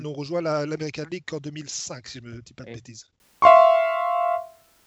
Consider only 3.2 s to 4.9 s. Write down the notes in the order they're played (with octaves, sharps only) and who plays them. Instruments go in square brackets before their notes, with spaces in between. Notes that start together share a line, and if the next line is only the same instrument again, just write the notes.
[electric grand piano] E5 F5 C6 C#6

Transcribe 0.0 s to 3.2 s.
n'ont rejoint la- l'American League qu'en 2005, si je me dis pas de Et- bêtises.